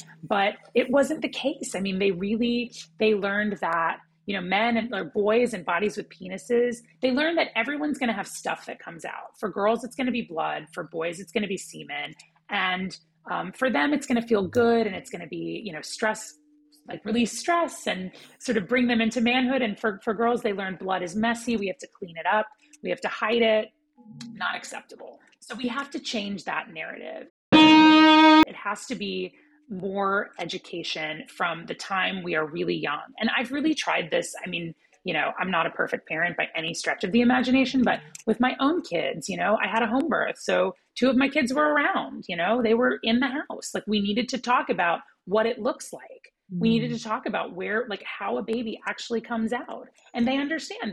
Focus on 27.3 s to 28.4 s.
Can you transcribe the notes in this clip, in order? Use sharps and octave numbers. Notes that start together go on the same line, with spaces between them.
D#4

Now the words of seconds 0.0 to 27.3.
but it wasn't the case I mean they really they learned that you know men and or boys and bodies with penises they learn that everyone's going to have stuff that comes out for girls it's going to be blood for boys it's going to be semen and um, for them it's going to feel good and it's going to be you know stress like release stress and sort of bring them into manhood. And for, for girls, they learn blood is messy. We have to clean it up. We have to hide it. Not acceptable. So we have to change that narrative.